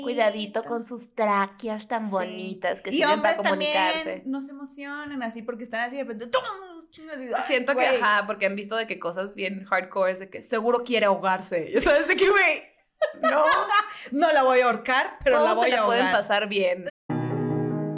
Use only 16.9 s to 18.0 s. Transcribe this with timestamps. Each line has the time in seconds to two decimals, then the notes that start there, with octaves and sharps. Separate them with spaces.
17.09 B2 D#3
17.30 B2 G#4
17.50 B2 D#3
17.70 G#3 G#4